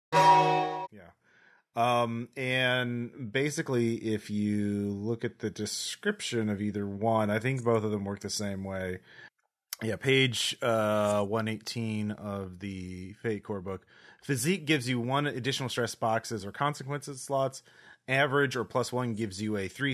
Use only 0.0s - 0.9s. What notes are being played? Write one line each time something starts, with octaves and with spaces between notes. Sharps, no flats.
D#3 F#4 C#5